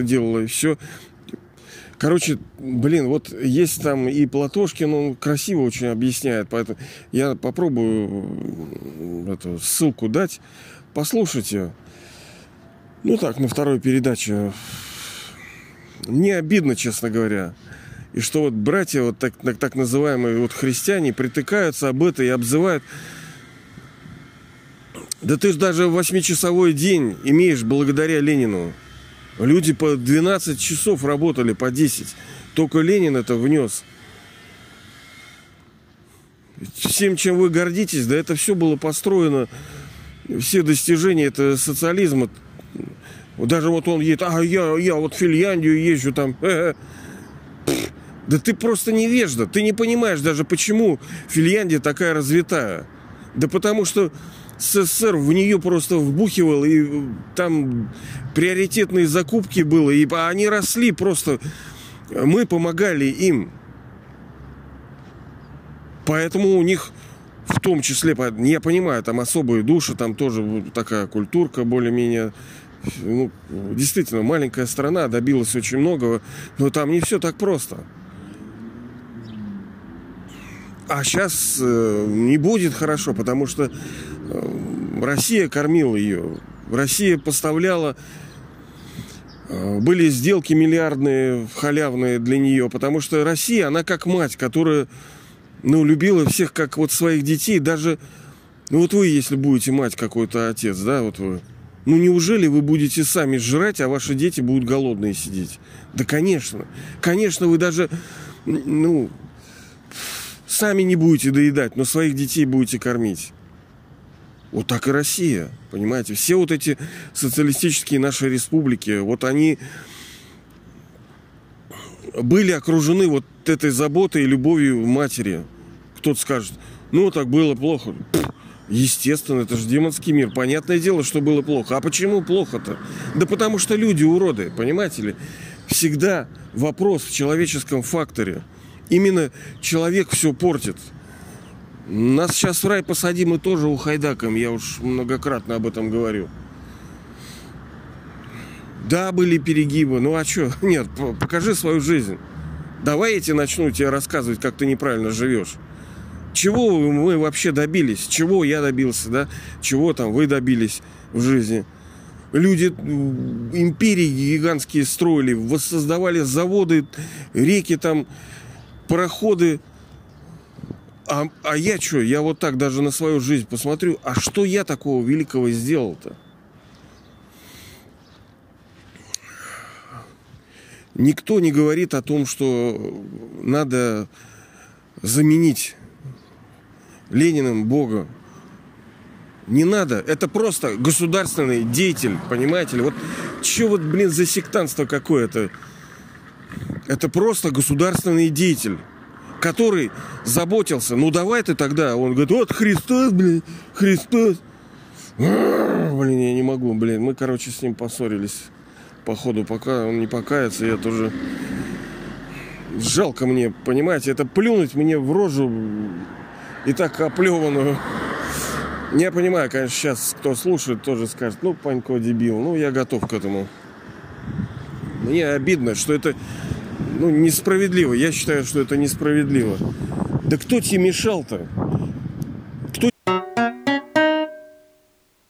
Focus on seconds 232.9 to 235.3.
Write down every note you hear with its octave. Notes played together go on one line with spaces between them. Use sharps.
F#3
A#3
C#4
D#4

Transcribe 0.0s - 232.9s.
делала, и все. Короче, блин, вот есть там и Платошкин, он красиво очень объясняет, поэтому я попробую эту ссылку дать. Послушайте. Ну так, на второй передаче. Мне обидно, честно говоря. И что вот братья, вот так, так, так называемые вот христиане, притыкаются об это и обзывают. Да ты же даже восьмичасовой день имеешь благодаря Ленину. Люди по 12 часов работали, по 10. Только Ленин это внес. Всем, чем вы гордитесь, да это все было построено, все достижения это социализма Даже вот он едет, а я, я вот в Финляндию езжу там. Да ты просто невежда. Ты не понимаешь даже, почему Финляндия такая развитая. Да потому что СССР в нее просто вбухивал, и там приоритетные закупки было, и они росли просто. Мы помогали им. Поэтому у них в том числе, я понимаю, там особые души, там тоже такая культурка более-менее ну, действительно, маленькая страна добилась очень многого, но там не все так просто. А сейчас э, не будет хорошо, потому что э, Россия кормила ее. Россия поставляла э, были сделки миллиардные, халявные для нее, потому что Россия, она как мать, которая, ну, любила всех как вот своих детей, даже, ну, вот вы, если будете мать какой-то отец, да, вот вы, ну, неужели вы будете сами жрать, а ваши дети будут голодные сидеть? Да, конечно, конечно, вы даже, ну, Сами не будете доедать, но своих детей будете кормить. Вот так и Россия, понимаете? Все вот эти социалистические наши республики, вот они были окружены вот этой заботой и любовью матери. Кто-то скажет, ну так было плохо. Естественно, это же демонский мир. Понятное дело, что было плохо. А почему плохо-то? Да потому что люди уроды, понимаете ли? Всегда вопрос в человеческом факторе– Именно человек все портит. Нас сейчас в рай посадим и тоже ухайдаком, я уж многократно об этом говорю. Да, были перегибы, ну а что? Нет, покажи свою жизнь. Давай я тебе начну тебе рассказывать, как ты неправильно живешь. Чего мы вообще добились? Чего я добился, да? Чего там вы добились в жизни? Люди империи гигантские строили, воссоздавали заводы, реки там, пароходы. А, а я что, я вот так даже на свою жизнь посмотрю, а что я такого великого сделал-то? Никто не говорит о том, что надо заменить Лениным Бога. Не надо. Это просто государственный деятель, понимаете? Вот что вот, блин, за сектантство какое-то? Это просто государственный деятель, который заботился. Ну давай ты тогда. Он говорит, вот Христос, блин, Христос. Блин, я не могу, блин. Мы, короче, с ним поссорились. Походу, пока он не покается, я тоже... Жалко мне, понимаете, это плюнуть мне в рожу и так оплеванную. Я понимаю, конечно, сейчас кто слушает, тоже скажет, ну, Панько дебил. Ну, я готов к этому. Мне обидно, что это ну, несправедливо. Я считаю, что это несправедливо. Да кто тебе мешал-то? Кто